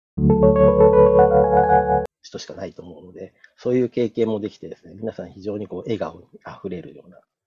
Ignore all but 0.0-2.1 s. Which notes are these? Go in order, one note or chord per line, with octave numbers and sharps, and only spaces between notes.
D2 D3 F#3 A3
A4
C#5
C#5
B4
A4
B4
C#5
F#5
F5
G#5
F#5
G#5
F#5
F#5